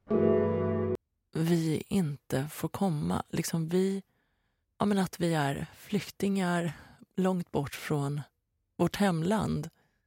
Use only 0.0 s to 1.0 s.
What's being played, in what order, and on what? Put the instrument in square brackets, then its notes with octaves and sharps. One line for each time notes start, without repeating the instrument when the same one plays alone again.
[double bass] G2 E3 [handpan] A3 E4 [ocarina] F#4 [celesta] G#4 A#4